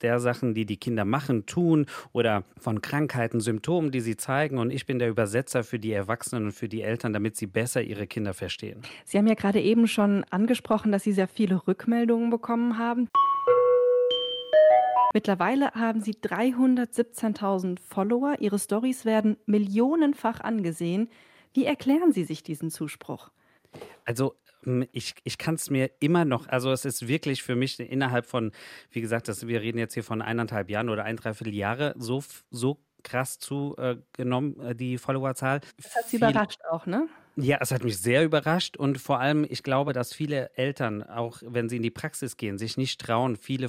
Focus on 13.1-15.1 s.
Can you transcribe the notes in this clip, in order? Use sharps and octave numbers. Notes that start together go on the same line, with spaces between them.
C#6
B4
G7
D#5
F#5
B5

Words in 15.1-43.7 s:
Mittlerweile haben Sie 317.000 Follower. Ihre Stories werden millionenfach angesehen. Wie erklären Sie sich diesen Zuspruch? Also ich, ich kann es mir immer noch, also es ist wirklich für mich innerhalb von, wie gesagt, das, wir reden jetzt hier von eineinhalb Jahren oder ein, dreiviertel Jahre, so, so krass zugenommen, äh, die Followerzahl. Das hat Sie überrascht auch, ne? Ja, es hat mich sehr überrascht und vor allem, ich glaube, dass viele Eltern, auch wenn sie in die Praxis gehen, sich nicht trauen, viele